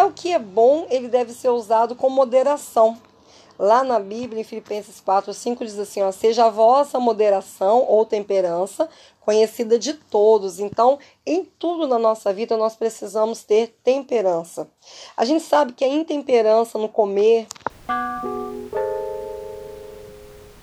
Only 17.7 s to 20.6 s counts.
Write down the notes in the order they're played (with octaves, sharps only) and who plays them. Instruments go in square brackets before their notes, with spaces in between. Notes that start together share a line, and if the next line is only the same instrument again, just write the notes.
[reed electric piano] B3 F#6 G#6 [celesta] F#5 D6
[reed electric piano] B3 F#4 G#4
[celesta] G#4 C5 [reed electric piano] A4 D#5 A5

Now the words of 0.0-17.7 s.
o que é bom, ele deve ser usado com moderação. Lá na Bíblia, em Filipenses 4, 5, diz assim: ó, seja a vossa moderação ou temperança conhecida de todos. Então, em tudo na nossa vida, nós precisamos ter temperança. A gente sabe que a intemperança no comer